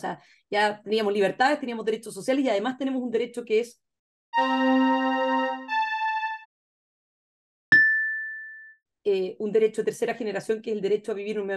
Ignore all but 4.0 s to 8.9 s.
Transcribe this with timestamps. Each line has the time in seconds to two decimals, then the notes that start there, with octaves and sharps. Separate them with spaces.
4.33 C4 A#5
5.68 A5
7.72 A6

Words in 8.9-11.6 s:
eh, un derecho de tercera generación, que es el derecho a vivir en un medio